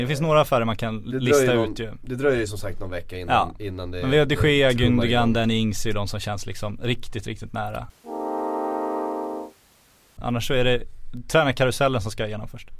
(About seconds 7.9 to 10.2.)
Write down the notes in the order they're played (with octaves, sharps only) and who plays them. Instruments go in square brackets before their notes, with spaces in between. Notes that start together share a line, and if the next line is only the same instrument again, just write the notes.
[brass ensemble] A#3 C4 D#4 G4 A4